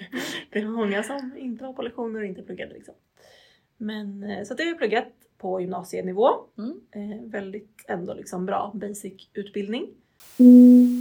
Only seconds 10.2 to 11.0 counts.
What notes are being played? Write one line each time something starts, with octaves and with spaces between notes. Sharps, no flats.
B3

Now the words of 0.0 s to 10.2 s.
det var många som inte var på lektioner och inte pluggade liksom. Men eh, så det har jag pluggat på gymnasienivå. Mm. Eh, väldigt ändå liksom bra basic utbildning.